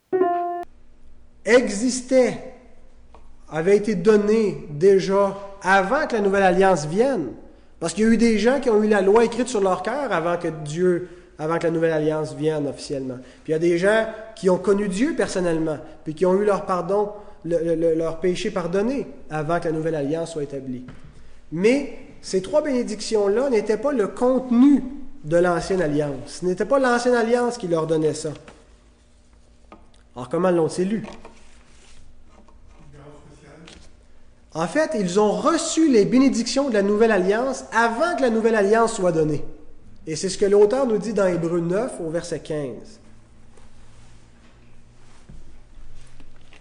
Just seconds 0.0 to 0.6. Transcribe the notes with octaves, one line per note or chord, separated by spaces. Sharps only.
F#4
F4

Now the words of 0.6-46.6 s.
existaient, avaient été données déjà avant que la nouvelle alliance vienne. Parce qu'il y a eu des gens qui ont eu la loi écrite sur leur cœur avant que Dieu, avant que la nouvelle alliance vienne officiellement. Puis il y a des gens qui ont connu Dieu personnellement, puis qui ont eu leur pardon, leur péché pardonné avant que la nouvelle alliance soit établie. Mais ces trois bénédictions-là n'étaient pas le contenu de l'ancienne alliance. Ce n'était pas l'ancienne alliance qui leur donnait ça. Alors comment l'ont-ils lu? En fait, ils ont reçu les bénédictions de la nouvelle alliance avant que la nouvelle alliance soit donnée. Et c'est ce que l'auteur nous dit dans Hébreu 9 au verset 15.